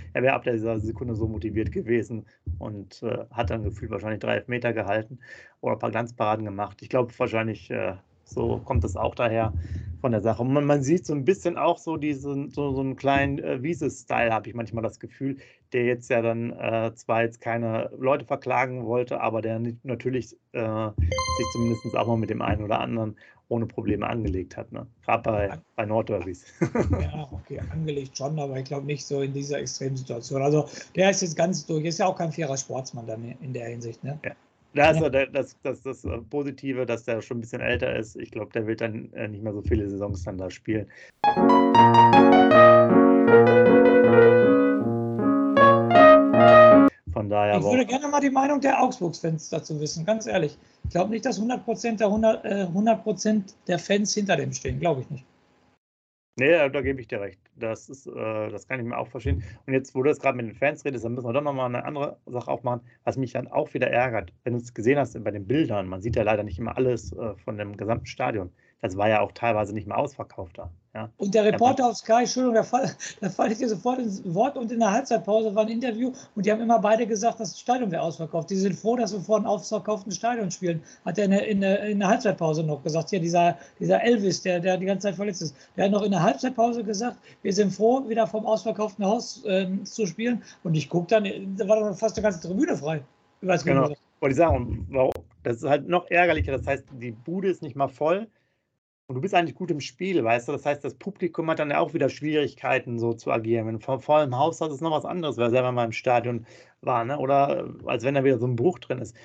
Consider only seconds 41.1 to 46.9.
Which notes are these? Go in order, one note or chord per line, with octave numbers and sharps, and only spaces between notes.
G#5
F#3 A#3 C#4
B5
A#2 A#5
A#5
F#3 A#3 C#4 G#5
F#5
A#2 D#5
F#3 A#3 C#4
A#2 A#4
B4
F#3 A#3 C#4 B4
B4
A#2 B4
A#4
B4
G#3 C#4
A#2
G#3 C#4
A#2 C#5
F5
G#3 C#4 D#5
A#2 D#5
F5
D#5
G#3 C#4